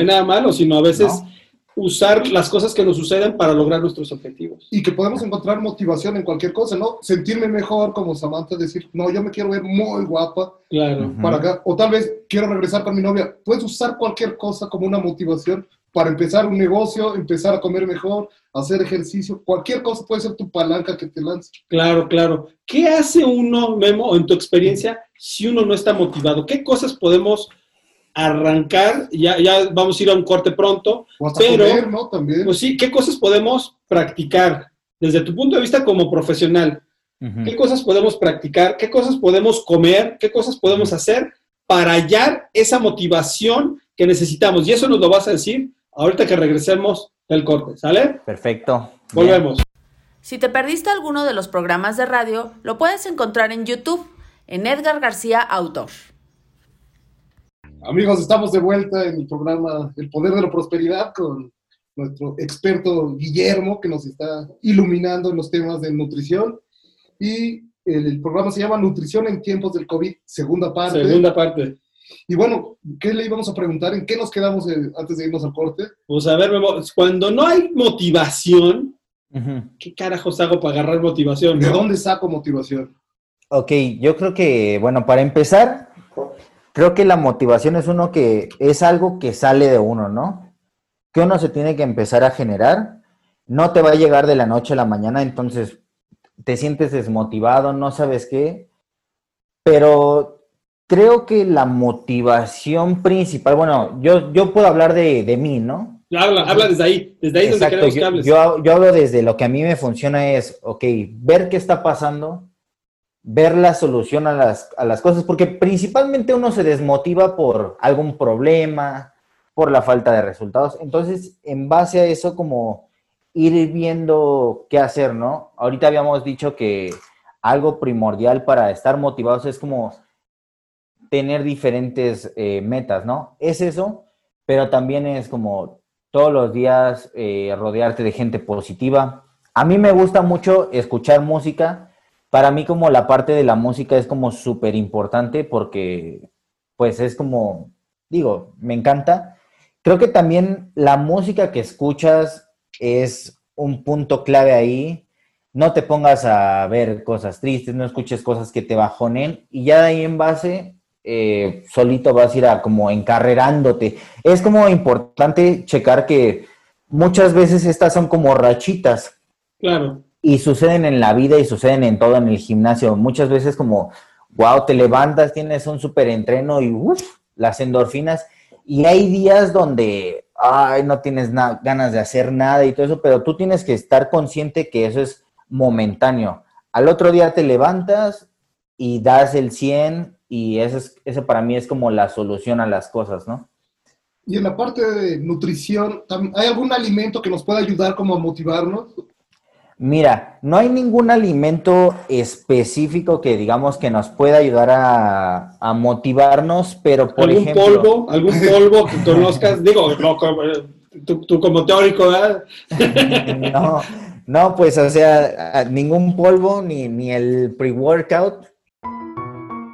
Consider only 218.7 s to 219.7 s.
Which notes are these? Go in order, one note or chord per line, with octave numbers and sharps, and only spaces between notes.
A#3 B5
E4
B2 C#6
E4
A#3 C#6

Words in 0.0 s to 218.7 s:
hay nada malo, sino a veces usar las cosas que nos suceden para lograr nuestros objetivos. Y que podemos encontrar motivación en cualquier cosa, ¿no? Sentirme mejor como Samantha, decir, no, yo me quiero ver muy guapa. Claro. Para acá. O tal vez quiero regresar con mi novia. Puedes usar cualquier cosa como una motivación para empezar un negocio, empezar a comer mejor, hacer ejercicio. Cualquier cosa puede ser tu palanca que te lance. Claro, claro. ¿Qué hace uno, Memo, en tu experiencia, si uno no está motivado? ¿Qué cosas podemos arrancar, ya, ya vamos a ir a un corte pronto, pero, ¿no? También. pues sí, ¿qué cosas podemos practicar desde tu punto de vista como profesional? ¿Qué cosas podemos practicar? ¿Qué cosas podemos comer? ¿Qué cosas podemos hacer para hallar esa motivación que necesitamos? Y eso nos lo vas a decir ahorita que regresemos del corte, ¿sale? Perfecto. Volvemos. Si te perdiste alguno de los programas de radio, lo puedes encontrar en YouTube, en Edgar García Autor. Amigos, estamos de vuelta en el programa El Poder de la Prosperidad con nuestro experto Guillermo, que nos está iluminando en los temas de nutrición. Y el, programa se llama Nutrición en tiempos del COVID, segunda parte. Segunda parte. Y bueno, ¿qué le íbamos a preguntar? ¿En qué nos quedamos eh, antes de irnos al corte? Pues a ver, cuando no hay motivación, ¿qué carajos hago para agarrar motivación? ¿De dónde saco motivación? Ok, yo creo que, bueno, para empezar, creo que la motivación es uno que es algo que sale de uno, ¿no? Que uno se tiene que empezar a generar. No te va a llegar de la noche a la mañana, entonces te sientes desmotivado, no sabes qué. Pero creo que la motivación principal, bueno, yo, yo puedo hablar de, de mí, ¿no? Habla, habla desde ahí, desde ahí donde queremos que hables. Yo, yo hablo desde lo que a mí me funciona es, ok, ver qué está pasando, ver la solución a las, a las cosas, porque principalmente uno se desmotiva por algún problema, por la falta de resultados. Entonces, en base a eso, como ir viendo qué hacer, ¿no? Ahorita habíamos dicho que algo primordial para estar motivados es como tener diferentes eh, metas, ¿no? Es eso, pero también es como todos los días eh, rodearte de gente positiva. A mí me gusta mucho escuchar música, para mí como la parte de la música es como súper importante porque pues es como, digo, me encanta. Creo que también la música que escuchas es un punto clave ahí. No te pongas a ver cosas tristes, no escuches cosas que te bajonen y ya de ahí en base eh, solito vas a ir a como encarrerándote. Es como importante checar que muchas veces estas son como rachitas. Claro y suceden en la vida y suceden en todo en el gimnasio. Muchas veces como, wow, te levantas, tienes un súper entreno y uff, las endorfinas. Y hay días donde, ay, no tienes ganas de hacer nada y todo eso, pero tú tienes que estar consciente que eso es momentáneo. Al otro día te levantas y das el 100 y eso, es, eso para mí es como la solución a las cosas, ¿no? Y en la parte de nutrición, ¿hay algún alimento que nos pueda ayudar como a motivarnos? Mira, no hay ningún alimento específico que digamos que nos pueda ayudar a, motivarnos, pero por ¿Algún ejemplo... polvo? ¿Algún polvo que conozcas? Digo, no, tú, como teórico, ¿verdad? no, no, pues o sea, ningún polvo ni, ni el pre-workout